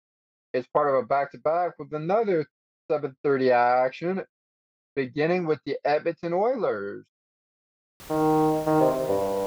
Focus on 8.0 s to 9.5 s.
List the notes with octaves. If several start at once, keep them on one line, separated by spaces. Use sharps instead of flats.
D#3
D#3
C3
G2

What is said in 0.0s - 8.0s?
it's part of a back-to-back with another 7:30 action, beginning with the Edmonton Oilers.